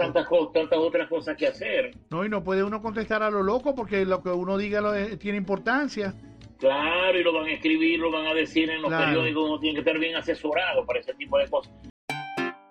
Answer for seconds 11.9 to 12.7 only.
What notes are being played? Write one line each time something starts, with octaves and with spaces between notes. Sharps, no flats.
D3 G5
G3 C4 F4